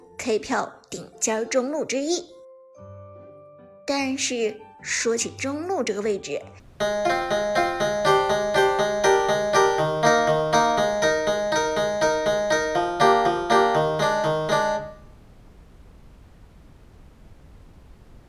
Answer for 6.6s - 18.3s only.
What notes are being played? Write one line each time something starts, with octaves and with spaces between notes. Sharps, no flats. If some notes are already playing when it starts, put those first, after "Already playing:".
G#3
C4 F4
G#3
C4 F4
G#3
D4 G4 C5
G#3
D4 G4 C5
G#3
D4 G4 A#4
G#3
D4 G4 A#4
D#3
A#3 D#4 A#4
D#3
A#3 D#4 A#4
G#3
D#4 A#4
G#3
D#4 A#4
G#3
D#4 A#4
G#3
D#4 A#4
F3
A#3 D4 G4
F3
A#3 D4 G4
D#3
G#3 D4
D#3
G#3 D4